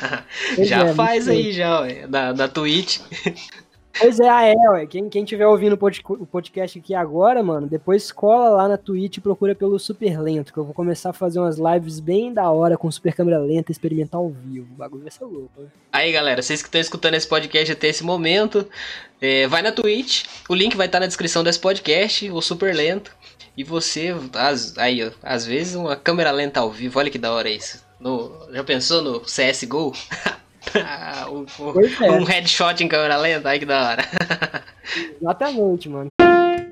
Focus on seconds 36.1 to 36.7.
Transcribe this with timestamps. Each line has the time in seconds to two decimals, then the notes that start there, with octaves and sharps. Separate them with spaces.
36.19 F4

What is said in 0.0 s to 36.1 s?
já é, faz aí, já, ué, da, da Twitch. Pois é, é, ué. Quem, quem tiver ouvindo o podcast aqui agora, mano, depois cola lá na Twitch e procura pelo Super Lento, que eu vou começar a fazer umas lives bem da hora com super câmera lenta, experimentar ao vivo. O bagulho vai ser louco, né? Aí, galera, vocês que estão escutando esse podcast até esse momento, é, vai na Twitch, o link vai estar na descrição desse podcast, o Super Lento. E você, as, aí, ó, às vezes uma câmera lenta ao vivo, olha que da hora isso. No, já pensou no CSGO? um, é. um headshot em câmera lenta, aí que da hora. Exatamente, mano.